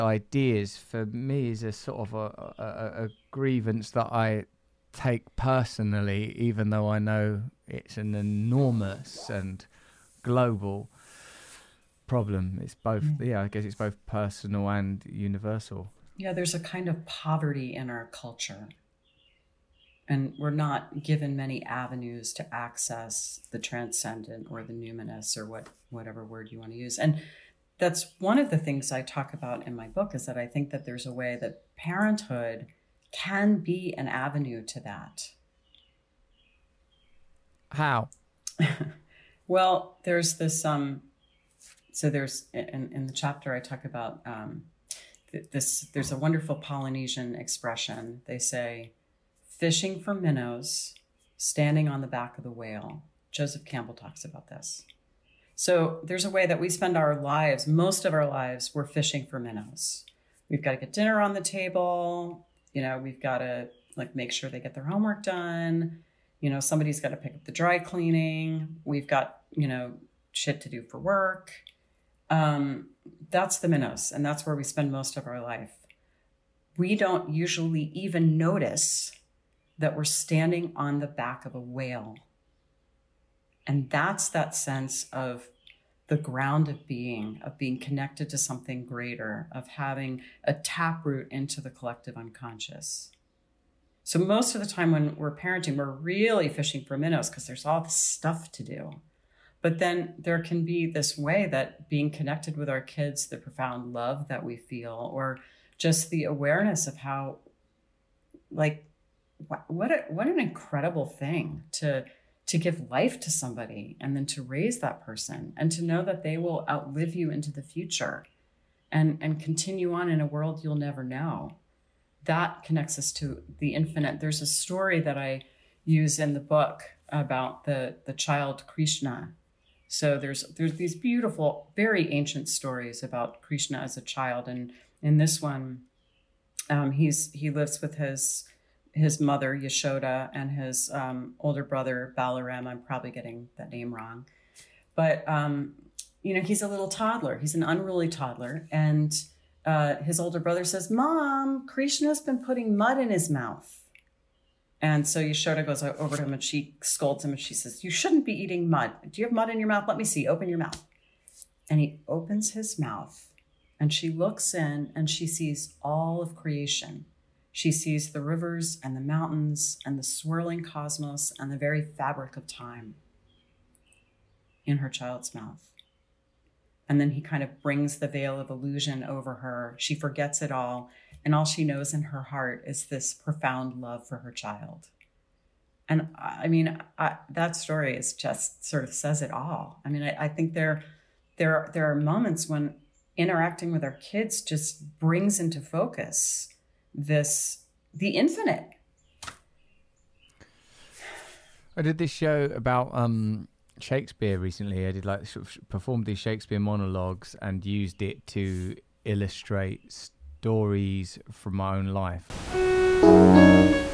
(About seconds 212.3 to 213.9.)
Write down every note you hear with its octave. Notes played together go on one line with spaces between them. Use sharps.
F#4
F#2 E4 G#4
D4 D#4 C#5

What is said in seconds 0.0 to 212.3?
ideas for me is a sort of a, a, a grievance that i take personally even though i know it's an enormous and global problem. It's both yeah i guess it's both personal and universal. Yeah, there's a kind of poverty in our culture. And we're not given many avenues to access the transcendent or the numinous or what whatever word you want to use. And that's one of the things I talk about in my book is that I think that there's a way that parenthood can be an avenue to that. how Well, there's this um so there's in, in the chapter I talk about um this there's a wonderful Polynesian expression. They say fishing for minnows, standing on the back of the whale. Joseph Campbell talks about this. So there's a way that we spend our lives, most of our lives, we're fishing for minnows. We've got to get dinner on the table. You know, we've got to like make sure they get their homework done. You know, somebody's got to pick up the dry cleaning. We've got, you know, shit to do for work. Um, that's the minnows, and that's where we spend most of our life. We don't usually even notice that we're standing on the back of a whale. And that's that sense of the ground of being, of being connected to something greater, of having a taproot into the collective unconscious. So most of the time when we're parenting, we're really fishing for minnows because there's all this stuff to do. But then there can be this way that being connected with our kids, the profound love that we feel, or just the awareness of how, like, what what, a, what an incredible thing to to give life to somebody and then to raise that person and to know that they will outlive you into the future and and continue on in a world you'll never know. That connects us to the infinite. There's a story that i use in the book about the the child krishna. So there's there's these beautiful very ancient stories about krishna as a child. And in this one um, he's he lives with his his mother Yashoda and his um, older brother Balaram. I'm probably getting that name wrong, but um, you know he's a little toddler. He's an unruly toddler, and uh, his older brother says, "Mom, Krishna's been putting mud in his mouth." And so Yashoda goes over to him and she scolds him and she says, "You shouldn't be eating mud. Do you have mud in your mouth? Let me see. Open your mouth." and he opens his mouth and she looks in and she sees all of creation. She sees the rivers and the mountains and the swirling cosmos and the very fabric of time in her child's mouth. And then he kind of brings the veil of illusion over her. She forgets it all. And all she knows in her heart is this profound love for her child. And I mean, I, that story is just sort of says it all. I mean, I, I think there, there, there are moments when interacting with our kids just brings into focus this, the infinite. I did this show about um, Shakespeare recently. I did like sort of performed these Shakespeare monologues and used it to illustrate stories from my own life.